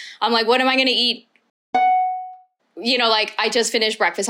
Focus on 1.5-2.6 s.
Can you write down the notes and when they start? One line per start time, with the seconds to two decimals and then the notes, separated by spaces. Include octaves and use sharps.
1.74 F#5